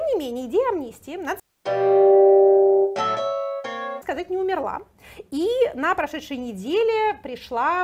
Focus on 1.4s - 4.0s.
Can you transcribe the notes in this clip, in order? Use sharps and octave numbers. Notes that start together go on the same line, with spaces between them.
B2 F3 G3 G4
A2 F#3 A4 E5
C#5 E5
A#3 C4 C#5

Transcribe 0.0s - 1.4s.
не менее, идея амнистии, надо